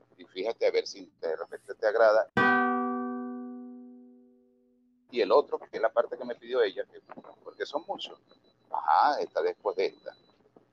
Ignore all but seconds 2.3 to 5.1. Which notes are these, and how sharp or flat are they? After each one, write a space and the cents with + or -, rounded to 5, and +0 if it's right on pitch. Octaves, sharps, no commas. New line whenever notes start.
B3 +0 G4 -25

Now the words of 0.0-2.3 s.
Y fíjate a ver si de repente te agrada.